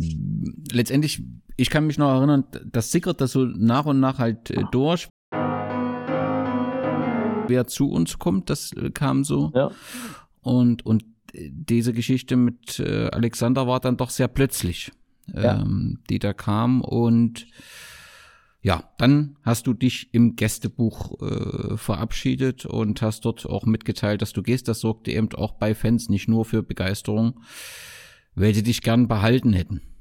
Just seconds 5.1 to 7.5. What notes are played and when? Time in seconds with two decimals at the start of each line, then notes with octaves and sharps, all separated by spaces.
5.32 G#2 D#3 B3
5.70 B3
6.07 G#2 D#3 C4
6.45 B3
6.72 C4
6.83 G#2 D#3 B3
7.02 A#3
7.14 A3
7.21 G#3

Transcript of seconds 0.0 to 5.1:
letztendlich, ich kann mich noch erinnern, das sickert das so nach und nach halt äh, durch,